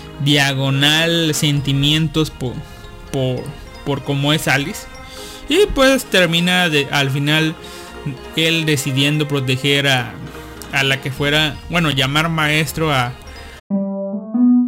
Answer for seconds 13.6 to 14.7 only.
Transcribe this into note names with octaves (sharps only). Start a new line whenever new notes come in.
G3
A3
B3